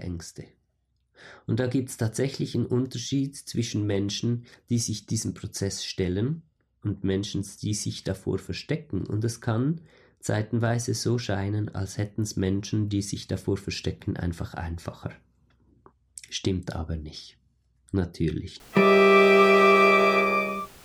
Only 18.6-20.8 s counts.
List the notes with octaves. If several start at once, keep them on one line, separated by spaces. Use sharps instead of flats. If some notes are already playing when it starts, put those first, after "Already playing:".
C#2 G3 G4 D#5 E5 D6